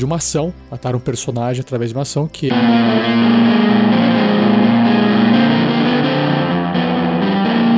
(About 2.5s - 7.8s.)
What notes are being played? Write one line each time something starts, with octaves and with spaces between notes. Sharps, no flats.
A#2 B3
A#3
A#2
A3
A#2
A#3
G#3
G#3
A#2
F3 C4
C#4
C4
G#3
A#2
A#2
G#3
A#2
D3 C4
A#3
F2
A#3
D3
B3
D3 C4
F2
F2
F2 B3
F2
G3
F2 A#3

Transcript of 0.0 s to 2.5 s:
de uma ação, matar um personagem através de uma ação que